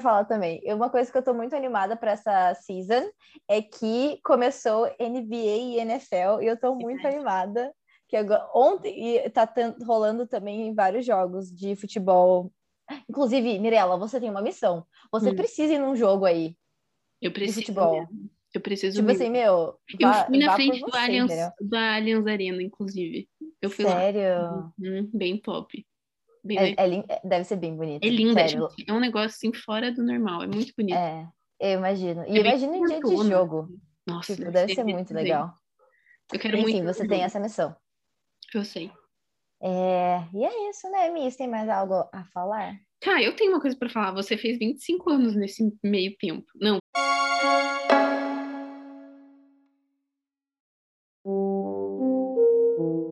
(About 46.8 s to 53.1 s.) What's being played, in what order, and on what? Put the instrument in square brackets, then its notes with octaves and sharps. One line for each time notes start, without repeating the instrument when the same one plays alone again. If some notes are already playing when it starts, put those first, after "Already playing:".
[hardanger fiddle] C#4 [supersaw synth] F5 C#6 C#7
[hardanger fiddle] C#4
[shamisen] C#4 E5
[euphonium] G3
G2
C4
A#4
E3